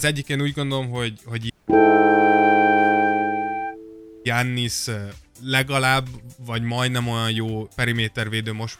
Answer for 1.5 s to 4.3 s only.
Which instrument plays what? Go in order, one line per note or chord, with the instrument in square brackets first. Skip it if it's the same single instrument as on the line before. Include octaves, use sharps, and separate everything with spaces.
[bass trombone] G#2 [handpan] E4 A4 [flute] G5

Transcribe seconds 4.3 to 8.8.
Jannis legalább, vagy majdnem olyan jó perimétervédő most